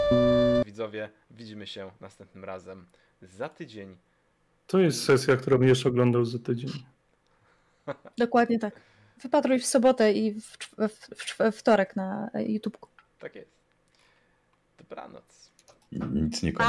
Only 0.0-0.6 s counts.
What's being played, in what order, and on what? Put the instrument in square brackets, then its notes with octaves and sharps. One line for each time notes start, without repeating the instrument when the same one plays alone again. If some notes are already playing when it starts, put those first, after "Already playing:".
Already playing: [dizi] D5
[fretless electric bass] B2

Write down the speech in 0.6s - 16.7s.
widzowie. Widzimy się następnym razem za tydzień. To jest sesja, którą jeszcze oglądał za tydzień. Dokładnie tak. Wypatruj w sobotę i w, w, w, w wtorek na YouTube. Tak jest. Dobranoc. Nic nikomu